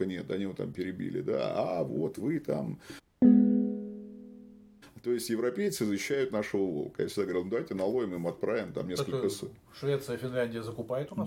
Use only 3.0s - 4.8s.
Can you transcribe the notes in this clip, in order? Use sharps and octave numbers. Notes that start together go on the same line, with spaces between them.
G#3 B3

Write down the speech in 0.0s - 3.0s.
нет, они его там перебили, да, а вот вы там.